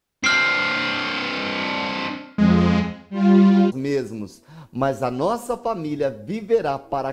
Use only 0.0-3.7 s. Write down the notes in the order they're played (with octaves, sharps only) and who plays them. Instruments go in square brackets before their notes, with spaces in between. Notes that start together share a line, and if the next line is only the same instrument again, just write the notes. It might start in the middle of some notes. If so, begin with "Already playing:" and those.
[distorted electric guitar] C4 D4 [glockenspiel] F6 C7
[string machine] F2 [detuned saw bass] G#3
[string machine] G3 F4